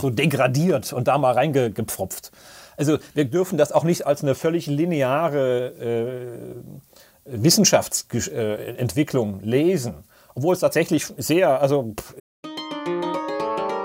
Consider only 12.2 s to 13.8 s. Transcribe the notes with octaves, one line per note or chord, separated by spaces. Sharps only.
D#4
C6
D4
F3
D#4
C#5
G#4
A3
G3
A#4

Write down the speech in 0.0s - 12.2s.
so degradiert und da mal reingepfropft. Also wir dürfen das auch nicht als eine völlig lineare äh, Wissenschaftsentwicklung lesen. Obwohl es tatsächlich sehr, also